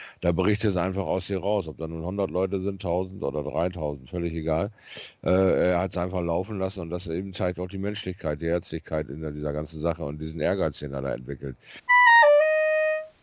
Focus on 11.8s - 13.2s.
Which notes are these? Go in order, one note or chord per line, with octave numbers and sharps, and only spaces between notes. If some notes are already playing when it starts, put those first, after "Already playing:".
B5
A#5
D5
D#5